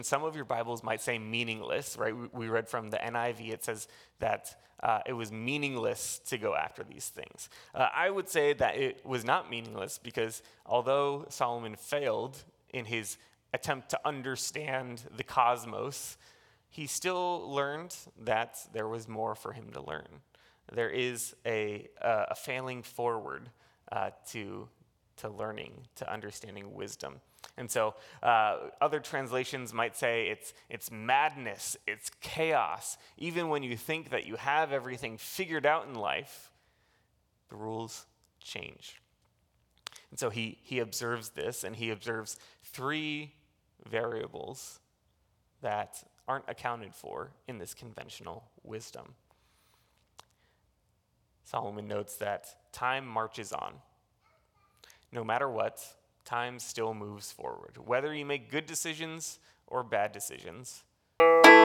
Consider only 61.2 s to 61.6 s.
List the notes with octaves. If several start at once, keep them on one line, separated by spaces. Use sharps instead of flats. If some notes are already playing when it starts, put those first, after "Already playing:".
Already playing: E3
A3 E4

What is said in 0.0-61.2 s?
Some of your Bibles might say meaningless, right? We, we read from the NIV, it says that uh, it was meaningless to go after these things. Uh, I would say that it was not meaningless because although Solomon failed in his attempt to understand the cosmos, he still learned that there was more for him to learn. There is a, a failing forward uh, to, to learning, to understanding wisdom. And so uh, other translations might say it's, it's madness, it's chaos. Even when you think that you have everything figured out in life, the rules change. And so he, he observes this, and he observes three variables that aren't accounted for in this conventional wisdom. Solomon notes that time marches on. No matter what, time still moves forward. Whether you make good decisions or bad decisions,